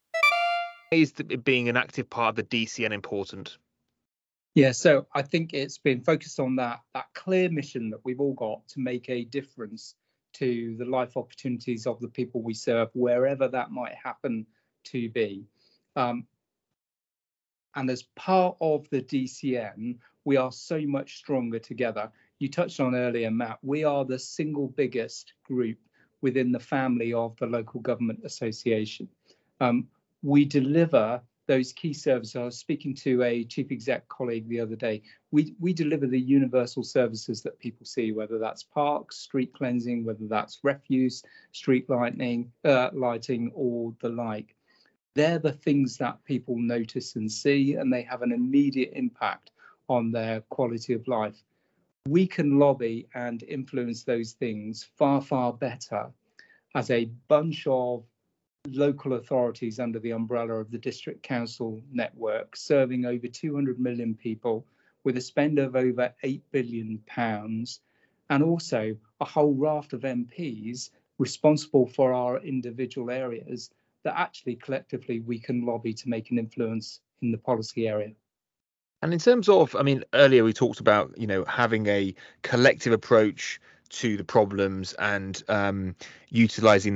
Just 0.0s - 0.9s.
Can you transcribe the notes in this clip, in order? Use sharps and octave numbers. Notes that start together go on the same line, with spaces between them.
E5
D6
F5